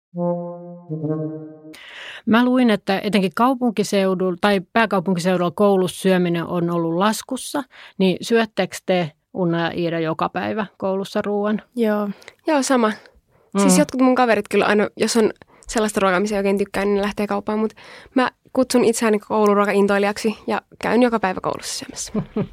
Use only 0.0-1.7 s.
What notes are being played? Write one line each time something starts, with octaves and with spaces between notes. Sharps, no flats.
F3
D#3
D3
D#3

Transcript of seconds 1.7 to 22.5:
Mä luin, että etenkin kaupunkiseudulla tai pääkaupunkiseudulla koulussa syöminen on ollut laskussa, niin syöttekö te Unna ja Iida joka päivä koulussa ruoan? Joo. Joo, sama. Siis mm. Siis jotkut mun kaverit kyllä aina, jos on sellaista ruokaa, missä oikein tykkään, niin lähtee kauppaan, mutta mä kutsun itseäni kouluruokaintoilijaksi ja käyn joka päivä koulussa syömässä.